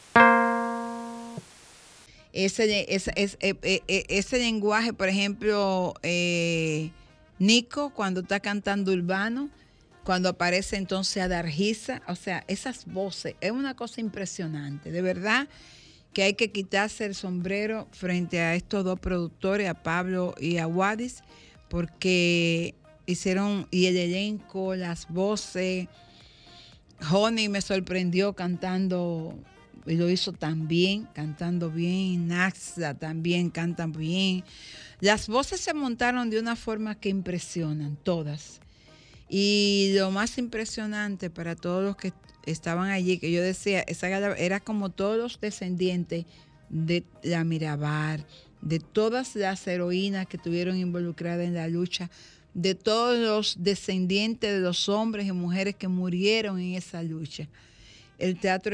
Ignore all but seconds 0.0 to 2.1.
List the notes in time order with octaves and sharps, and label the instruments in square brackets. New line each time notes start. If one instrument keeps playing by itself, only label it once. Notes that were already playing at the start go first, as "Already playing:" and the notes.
[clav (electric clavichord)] A#3 C5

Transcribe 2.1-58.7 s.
ese, ese, ese, eh, eh, eh, ese lenguaje, por ejemplo, Nico cuando está cantando urbano, cuando aparece entonces Adargisa, o sea, esas voces, es una cosa impresionante, de verdad que hay que quitarse el sombrero frente a estos dos productores, a Pablo y a Wadis, porque hicieron, y el elenco, las voces, Honey me sorprendió cantando, y lo hizo tan bien, cantando bien, Naxa también cantan bien. Las voces se montaron de una forma que impresionan, todas. Y lo más impresionante para todos los que estaban allí, que yo decía, esa era como todos los descendientes de la Mirabar, de todas las heroínas que estuvieron involucradas en la lucha, de todos los descendientes de los hombres y mujeres que murieron en esa lucha. El teatro